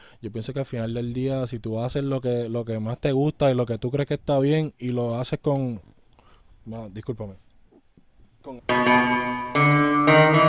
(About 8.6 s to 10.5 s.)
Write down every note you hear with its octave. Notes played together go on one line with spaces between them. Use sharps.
B2
B2
D3
D#3
E3